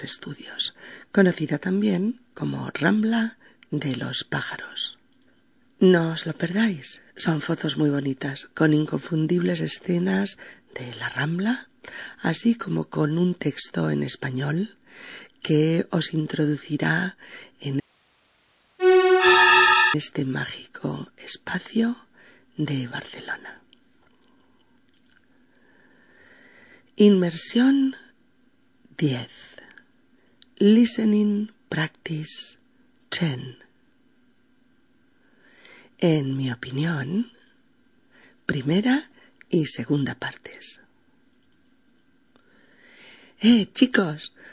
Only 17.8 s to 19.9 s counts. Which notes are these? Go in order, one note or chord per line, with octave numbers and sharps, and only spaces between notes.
F#4
A5 A#5 D#6 E6 G#6 A6